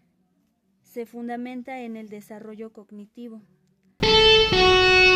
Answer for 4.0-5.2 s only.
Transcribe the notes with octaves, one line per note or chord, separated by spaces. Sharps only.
A4
F#4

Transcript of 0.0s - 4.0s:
se fundamenta en el desarrollo cognitivo